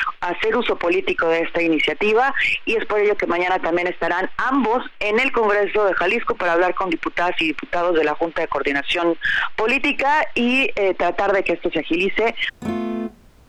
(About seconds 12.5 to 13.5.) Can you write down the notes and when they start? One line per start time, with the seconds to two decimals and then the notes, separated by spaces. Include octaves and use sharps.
12.62 B3
12.65 A3
12.68 F4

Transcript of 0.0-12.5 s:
hacer uso político de esta iniciativa y es por ello que mañana también estarán ambos en el Congreso de Jalisco para hablar con diputadas y diputados de la Junta de Coordinación Política y eh, tratar de que esto se agilice